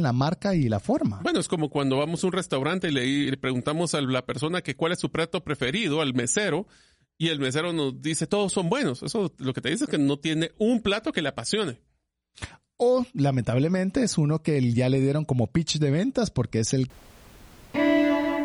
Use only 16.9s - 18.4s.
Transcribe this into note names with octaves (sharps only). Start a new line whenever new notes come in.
D4 E4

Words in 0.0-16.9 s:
la marca y la forma. Bueno, es como cuando vamos a un restaurante y le, preguntamos a la persona que cuál es su plato preferido, al mesero, y el mesero nos dice todos son buenos. Eso lo que te dice es que no tiene un plato que le apasione. O lamentablemente es uno que ya le dieron como pitch de ventas porque es el